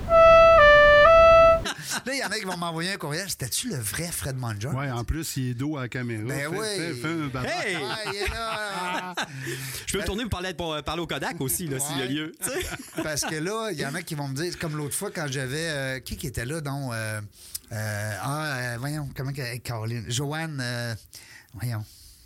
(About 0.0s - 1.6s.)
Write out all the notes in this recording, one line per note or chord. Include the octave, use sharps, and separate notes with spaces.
E5
D5
E5